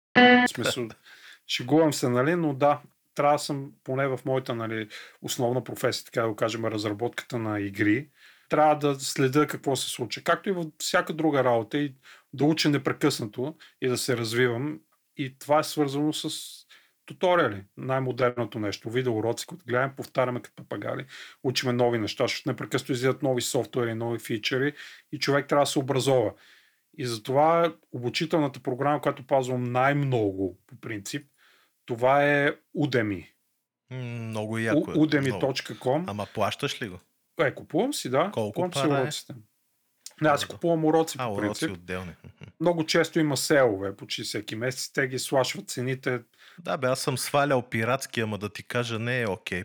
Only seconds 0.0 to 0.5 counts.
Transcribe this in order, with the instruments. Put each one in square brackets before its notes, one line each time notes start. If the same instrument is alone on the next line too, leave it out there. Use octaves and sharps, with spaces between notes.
[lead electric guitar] B3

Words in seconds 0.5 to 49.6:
Смисъл, шегувам се, нали? Но да, трябва да съм, поне в моята нали, основна професия, така да го кажем, разработката на игри, трябва да следя какво се случва. Както и във всяка друга работа и да уча непрекъснато и да се развивам. И това е свързано с туториали, най-модерното нещо, видеоуроци, които гледаме, повтаряме като папагали, учиме нови неща, защото непрекъснато излизат нови софтуери, нови фичери и човек трябва да се образова. И затова обучителната програма, която пазвам най-много по принцип, това е Udemy. Много яко е. Udemy.com. Ама плащаш ли го? Е, купувам си, да. Колко купувам пара си е? Не, аз купувам уроци а, по принцип. уроци отделни. Много често има селове, почти всеки месец. Те ги слашват цените. Да, бе, аз съм свалял пиратски, ама да ти кажа не е окей.